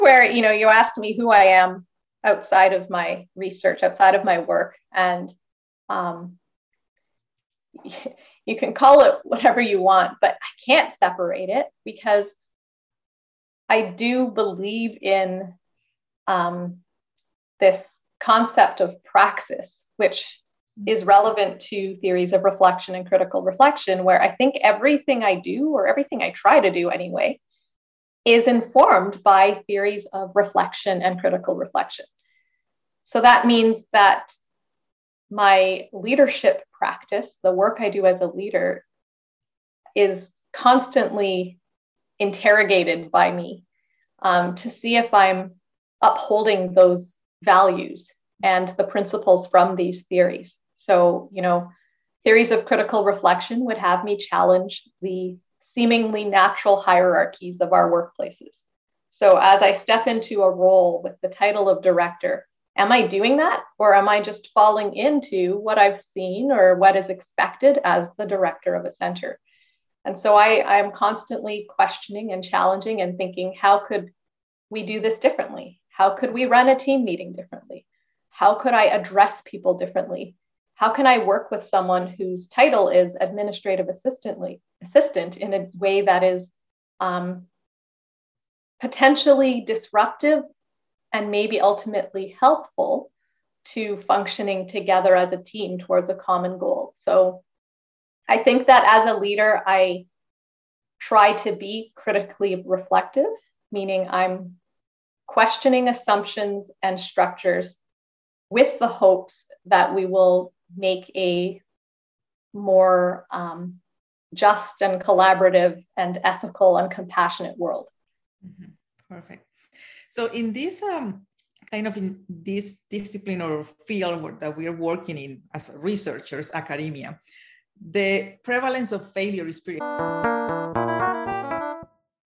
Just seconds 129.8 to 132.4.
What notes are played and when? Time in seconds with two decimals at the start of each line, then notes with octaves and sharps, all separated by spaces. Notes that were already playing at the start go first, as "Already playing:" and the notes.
Already playing: B3 D4
129.99 E3
130.24 A#3
130.49 E3
130.75 A#2 E4
130.87 E4
131.00 A#3 F#4
131.13 E4
131.26 A#2 G4
131.42 C#4
131.51 E4
131.60 D4